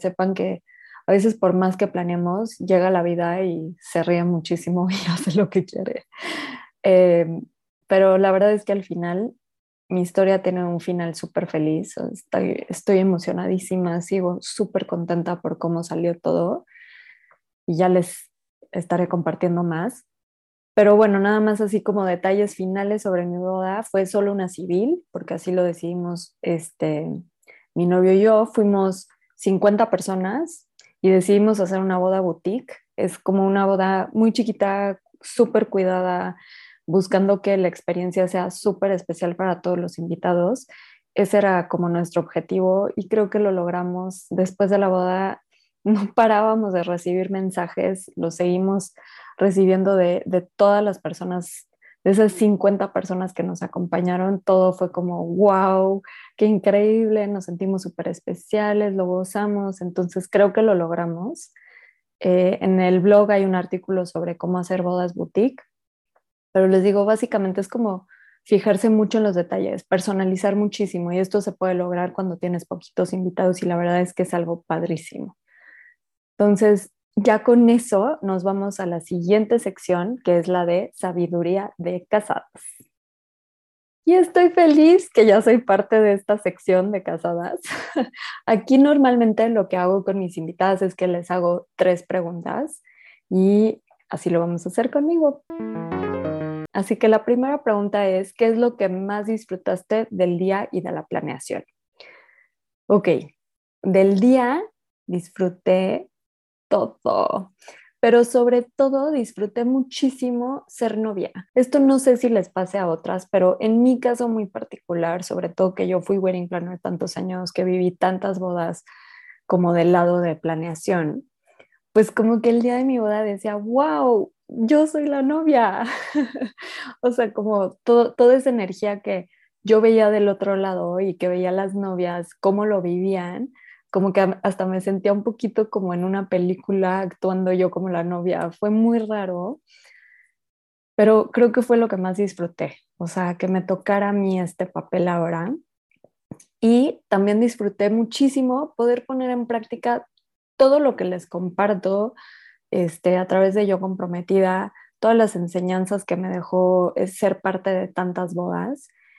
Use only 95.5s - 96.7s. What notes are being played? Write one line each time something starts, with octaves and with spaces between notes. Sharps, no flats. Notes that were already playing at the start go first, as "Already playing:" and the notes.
Already playing: E4
A3
E3
F#2 F#4
G#4
F#2
C5
D#3 D#5
D#3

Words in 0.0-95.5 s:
sepan que a veces por más que planeemos, llega la vida y se ríe muchísimo y hace lo que quiere. Eh, pero la verdad es que al final mi historia tiene un final súper feliz, estoy, emocionadísima, sigo súper contenta por cómo salió todo y ya les estaré compartiendo más. Pero bueno, nada más así como detalles finales sobre mi boda, fue solo una civil, porque así lo decidimos este, mi novio y yo, fuimos 50 personas y decidimos hacer una boda boutique. Es como una boda muy chiquita, súper cuidada, buscando que la experiencia sea súper especial para todos los invitados. Ese era como nuestro objetivo y creo que lo logramos. Después de la boda no parábamos de recibir mensajes, los seguimos recibiendo de, todas las personas, de esas 50 personas que nos acompañaron, todo fue como, wow, qué increíble, nos sentimos súper especiales, lo gozamos, entonces creo que lo logramos. Eh, en el blog hay un artículo sobre cómo hacer bodas boutique, pero les digo, básicamente es como fijarse mucho en los detalles, personalizar muchísimo y esto se puede lograr cuando tienes poquitos invitados y la verdad es que es algo padrísimo. Entonces, ya con eso nos vamos a la siguiente sección, que es la de sabiduría de casadas. Y estoy feliz que ya soy parte de esta sección de casadas. Aquí normalmente lo que hago con mis invitadas es que les hago tres preguntas y así lo vamos a hacer conmigo.